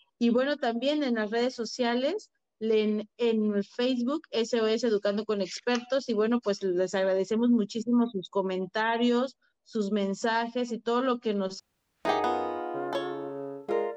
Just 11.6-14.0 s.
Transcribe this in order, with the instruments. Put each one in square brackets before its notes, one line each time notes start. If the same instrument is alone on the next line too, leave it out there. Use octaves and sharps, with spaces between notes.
[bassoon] F#2 [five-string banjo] E3 G4 [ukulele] D#4 G#4 F#5
[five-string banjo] B3 [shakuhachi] F4
[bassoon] C#3
[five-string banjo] A4 C#5
[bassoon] G#3 [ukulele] F4 A#4 [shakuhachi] D5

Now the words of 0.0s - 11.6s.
Y bueno, también en las redes sociales, en, en Facebook, SOS Educando con Expertos. Y bueno, pues les agradecemos muchísimo sus comentarios, sus mensajes y todo lo que nos